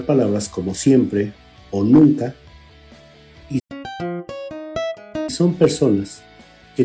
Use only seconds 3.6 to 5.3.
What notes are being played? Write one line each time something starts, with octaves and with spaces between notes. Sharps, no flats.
C#4
G5
F3
C#5
D#4
E5
G#3
D#4